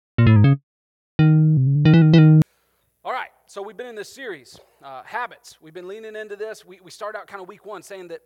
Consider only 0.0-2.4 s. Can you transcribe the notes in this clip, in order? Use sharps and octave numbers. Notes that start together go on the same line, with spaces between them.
A#2
A2
G#2
C#3
D#3
C3
C#3
D3
D#3
E3
D#3
E3
D#3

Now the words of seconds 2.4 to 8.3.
All right, so we've been in this series, uh, habits. We've been leaning into this. We, we start out kind of week one saying that